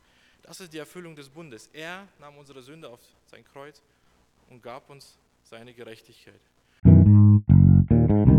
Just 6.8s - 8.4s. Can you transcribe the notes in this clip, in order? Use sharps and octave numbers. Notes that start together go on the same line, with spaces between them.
F#2 B2 D#3 E3
G#2
F#1
D#2 A#2
G#2
E1 C2 D#3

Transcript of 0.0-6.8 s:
Das ist die Erfüllung des Bundes. Er nahm unsere Sünde auf sein Kreuz und gab uns seine Gerechtigkeit.